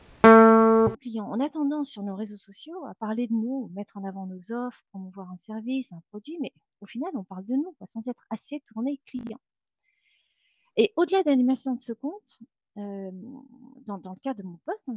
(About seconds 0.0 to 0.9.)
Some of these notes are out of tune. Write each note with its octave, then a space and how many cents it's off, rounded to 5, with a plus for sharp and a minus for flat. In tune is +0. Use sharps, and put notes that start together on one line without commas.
A3 +30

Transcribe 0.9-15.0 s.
client. On a tendance sur nos réseaux sociaux à parler de nous, mettre en avant nos offres, promouvoir un service, un produit, mais au final, on parle de nous sans être assez tourné client. Et au-delà de l'animation de ce compte, euh, dans, le cadre de mon poste en